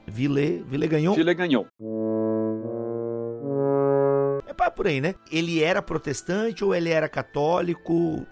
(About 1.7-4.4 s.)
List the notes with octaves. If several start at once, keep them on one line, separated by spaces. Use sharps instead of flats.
A2
A#2
C#3